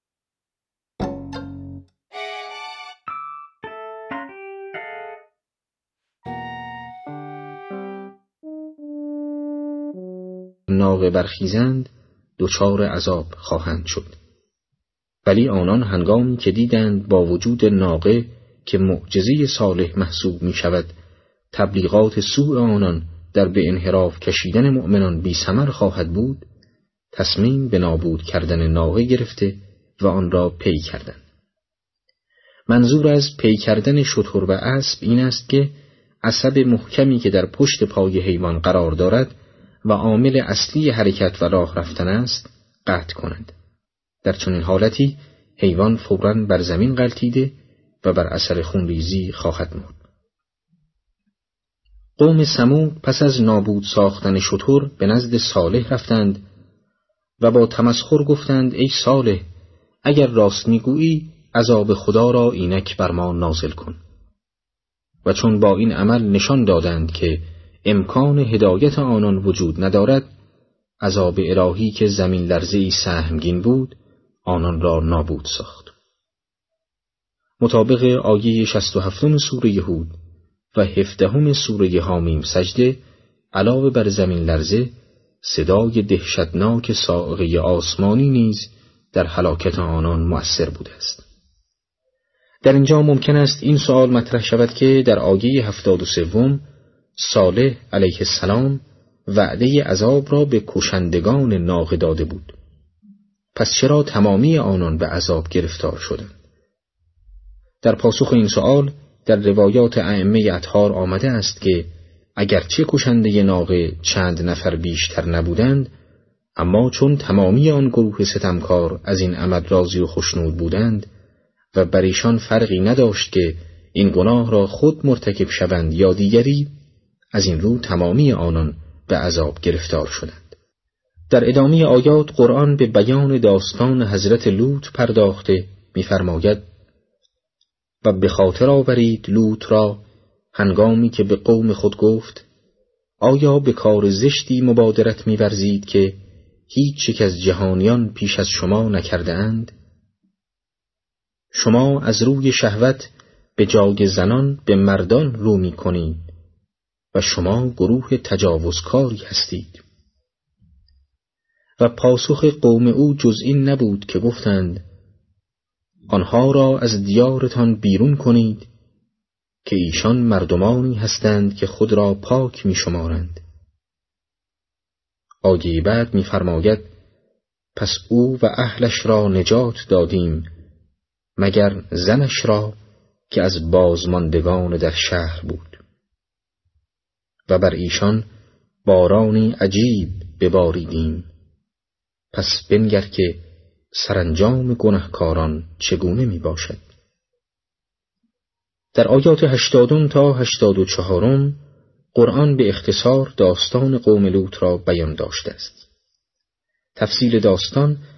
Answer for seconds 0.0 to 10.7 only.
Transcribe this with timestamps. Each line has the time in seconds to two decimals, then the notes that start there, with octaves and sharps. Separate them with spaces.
1.00 F#1 C#2 F#3 C#4 A5
1.33 C5 F5 A5
2.11 G#4 D#5 E5 F#5 D6
2.49 F#5 A5 D6
3.08 D6 E6
3.64 A4 E5
4.11 C#4 F5 A#5 C6 F#6
4.29 G4
4.74 G#4 A4 D#5 F5 F#5
6.26 E2 B2 A#3 F#5 A#5
7.07 D3 D4 G4
7.71 G3 C4
8.43 D#4
8.80 D4
9.94 F#3